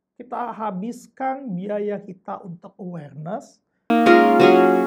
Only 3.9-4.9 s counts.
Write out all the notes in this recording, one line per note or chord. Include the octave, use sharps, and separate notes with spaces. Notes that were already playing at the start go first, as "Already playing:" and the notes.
Already playing: A#3 D#4
G#3 C#4 F4 A#4
F#3 C#4 G#4